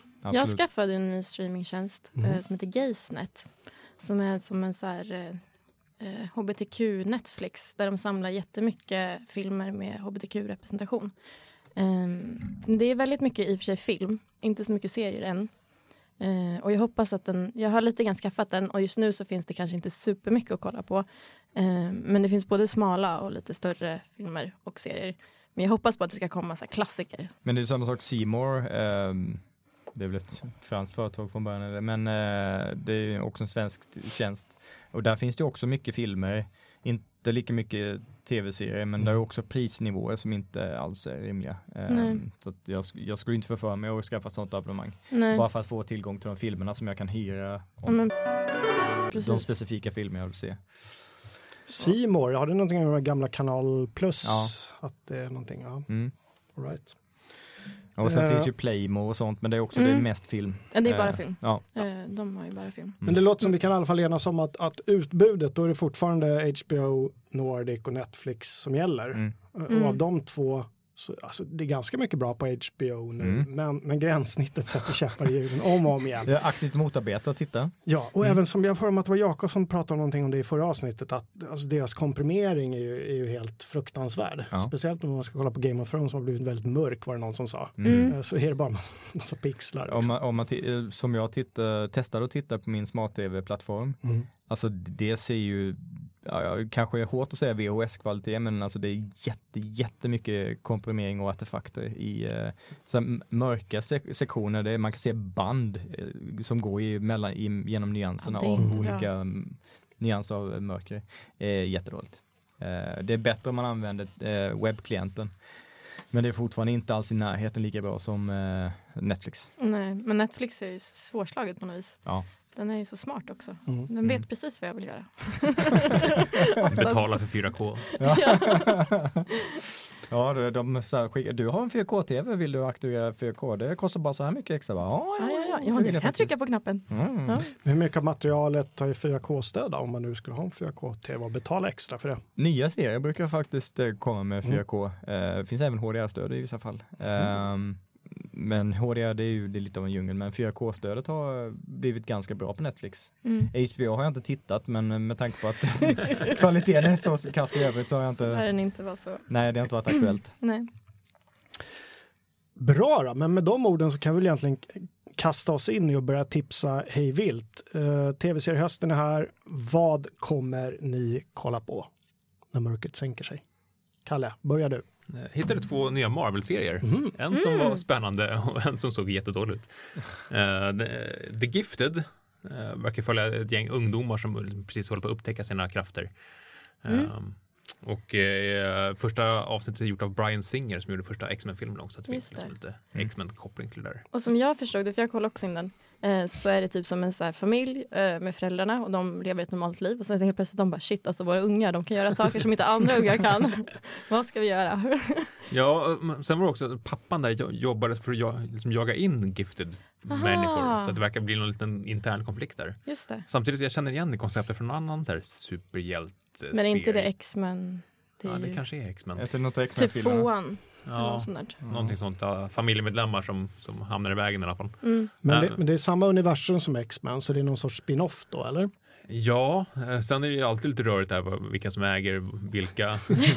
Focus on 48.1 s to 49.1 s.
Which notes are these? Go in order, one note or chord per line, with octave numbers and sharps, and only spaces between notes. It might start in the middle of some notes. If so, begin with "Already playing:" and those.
Already playing: F#3 D5
B3
C#5
D4 B4
A4
G4
A2 F#4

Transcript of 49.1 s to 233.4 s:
de specifika filmer jag vill se. Seymour, har det någonting med gamla Kanal Plus? Ja. Att det är någonting, ja. Mm. All right. Och sen Eh. finns ju Playmo och sånt, men det är också Mm. det är mest film. Ja, det är bara Eh, film. Ja. Eh, de har ju bara film. Men det låter som vi kan i alla fall enas om att, att utbudet, då är det fortfarande HBO, Nordic och Netflix som gäller. Mm. Och av de två, så, alltså, det är ganska mycket bra på HBO nu, Mm. men, men gränssnittet sätter käppar i hjulen om och om igen. Det är aktivt motarbete, titta. Ja, och Mm. även som jag får om att det var Jakob som pratade om någonting om det i förra avsnittet, att alltså, deras komprimering är ju, är ju helt fruktansvärd. Ja. Speciellt om man ska kolla på Game of Thrones som har blivit väldigt mörk, var det någon som sa. Mm. Eh, Så är det bara en massa pixlar. Om man, om man eh, som jag tittar, testar att titta på min smart-tv-plattform, Mm. alltså det ser ju, ja, kanske är hårt att säga VHS-kvalitet, men alltså det är jätte, jättemycket komprimering och artefakter i eh, mörka sek- sektioner, det är, man kan se band eh, som går i, mellan, i, genom nyanserna Ja, av inte bra. olika mm, nyanser av mörker. Eh, jättedåligt. Eh, det är bättre om man använder eh, webbklienten. Men det är fortfarande inte alls i närheten lika bra som eh, Netflix. Nej, men Netflix är ju svårslaget på något vis. Ja. Den är ju så smart också. Mm. Den vet Mm. precis vad jag vill göra. Betala för 4K. Ja, de, de så här, skickar, du har en 4K-TV, vill du aktivera 4K? Det kostar bara så här mycket extra. Ja, Ja, ja, ja. ja det kan jag trycka på knappen. Mm. Ja. Hur mycket av materialet har ju 4K-stöd då, om man nu skulle ha en 4K-tv och betala extra för det? Nya serier brukar faktiskt eh, komma med Mm. 4K. Eh, Det finns även HDR-stöd i vissa fall. Ehm, Men HDR det är ju det är lite av en djungel, men 4K-stödet har blivit ganska bra på Netflix. Mm. HBO har jag inte tittat, men eh, med tanke på att kvaliteten är så kass i övrigt så har jag Så inte, den inte vara så. nej det har inte varit aktuellt. Nej. Bra då, men med de orden så kan vi väl egentligen kasta oss in i och börja tipsa hej vilt. Uh, Tv-seriehösten är här. Vad kommer ni kolla på när mörkret sänker sig? Kalle, börja du. Jag hittade två nya Marvel-serier. Mhm. En som var spännande och en som såg jättedålig ut. Eh, The- The Gifted uh, verkar följa ett gäng ungdomar som precis håller på att upptäcka sina krafter. Mm. Eh, och eh, första avsnittet är gjort av Brian Singer som gjorde första X-Men-filmen också. Så det Just finns liksom lite Mm. X-Men-koppling till det där. Och som jag förstod det, för jag kollade också in den, eh, så är det typ som en så här familj eh, med föräldrarna och de lever ett normalt liv och sen helt plötsligt de bara shit, alltså våra ungar, de kan göra saker som inte andra ungar kan. Vad ska vi göra? Ja, men sen var det också pappan där jo- jobbade för att ja- liksom jaga in gifted Aha. människor. Så att det verkar bli någon liten intern konflikt där. Just det. Samtidigt jag känner igen det konceptet från en annan så här superhjälte Men är inte det X-Men? Det Ja, det ju kanske är X-Men. Heter det något typ tvåan. Eller Ja, något sånt där. någonting sånt. Ja, familjemedlemmar som, som hamnar i vägen i alla fall. Mm. Men, det, men det är samma universum som X-Men, så det är någon sorts spin-off då, eller? Ja, eh, sen är det ju alltid lite rörigt vad- vilka som äger vilka